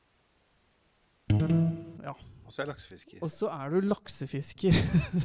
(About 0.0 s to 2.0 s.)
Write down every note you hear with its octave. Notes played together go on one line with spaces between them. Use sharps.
G#2
D#3
E3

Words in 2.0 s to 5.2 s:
Ja. Og så er jeg laksefisker. Og så er du laksefisker.